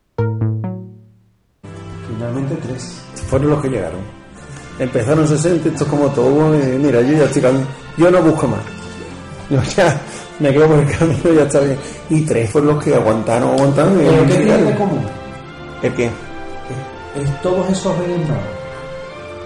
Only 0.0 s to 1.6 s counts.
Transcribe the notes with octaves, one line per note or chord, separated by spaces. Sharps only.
A2 A#4
A2
F#3